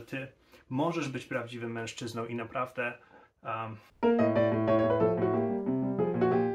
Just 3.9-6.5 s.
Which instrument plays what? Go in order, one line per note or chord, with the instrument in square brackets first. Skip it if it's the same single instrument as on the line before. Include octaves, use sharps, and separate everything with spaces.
[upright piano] A#3 A#4
A2 D#5
A2 D5
A2
A2 C#5
C#5
A2
B4
F3 A4
A2 F#4
A#3 G4
G3
C3
G3
F3 G#4
A#2
F#4
A#2 G4